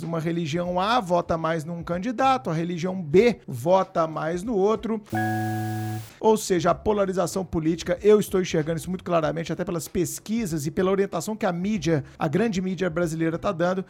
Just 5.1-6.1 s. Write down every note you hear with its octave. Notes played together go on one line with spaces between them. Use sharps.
A2 F#5 G#6